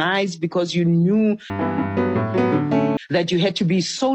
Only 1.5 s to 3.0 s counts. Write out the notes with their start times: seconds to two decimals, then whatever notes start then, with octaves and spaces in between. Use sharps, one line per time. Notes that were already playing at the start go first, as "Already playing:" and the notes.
Already playing: G2
1.59 E3 B3 E4
1.78 G2
1.97 F#3 B3
2.15 A2
2.34 F#3 B3
2.52 D3
2.71 A3 C#4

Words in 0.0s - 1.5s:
nice because you knew